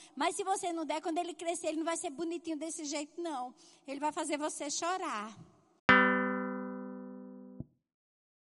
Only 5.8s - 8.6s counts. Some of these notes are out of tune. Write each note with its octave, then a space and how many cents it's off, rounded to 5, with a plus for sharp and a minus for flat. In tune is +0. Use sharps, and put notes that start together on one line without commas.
G3 +0 B3 +40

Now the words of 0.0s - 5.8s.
Mas se você não der, quando ele crescer, ele não vai ser bonitinho desse jeito, não. Ele vai fazer você chorar.